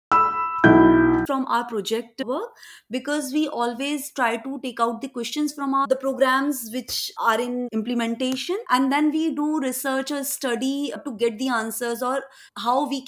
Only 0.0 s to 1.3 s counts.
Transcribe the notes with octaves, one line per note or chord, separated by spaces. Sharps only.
B5 E6
B1 E4 G6